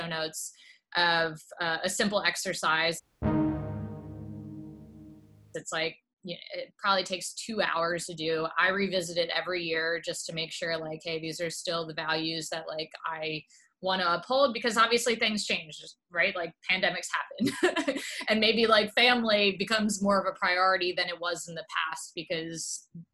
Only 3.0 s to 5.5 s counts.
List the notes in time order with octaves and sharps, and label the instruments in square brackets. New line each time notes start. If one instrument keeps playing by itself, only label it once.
[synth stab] D2 G#2 D#3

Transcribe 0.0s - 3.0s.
notes of uh, a simple exercise.